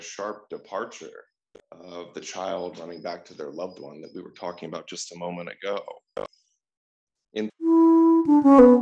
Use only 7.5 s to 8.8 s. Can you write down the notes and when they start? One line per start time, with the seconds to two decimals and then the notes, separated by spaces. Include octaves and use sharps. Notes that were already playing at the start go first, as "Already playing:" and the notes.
7.61 E4
8.26 D4
8.43 C#4
8.59 B3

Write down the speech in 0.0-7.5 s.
sharp departure of the child running back to their loved one that we were talking about just a moment ago. In